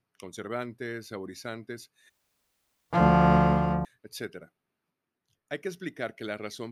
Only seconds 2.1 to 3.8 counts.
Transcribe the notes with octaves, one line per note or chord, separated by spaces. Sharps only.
D2 F3